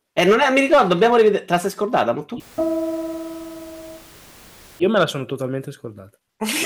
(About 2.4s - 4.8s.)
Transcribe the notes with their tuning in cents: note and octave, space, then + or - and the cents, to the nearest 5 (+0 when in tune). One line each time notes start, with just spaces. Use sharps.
E4 -5 D#5 +45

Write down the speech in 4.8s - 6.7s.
Io me la sono totalmente scordata.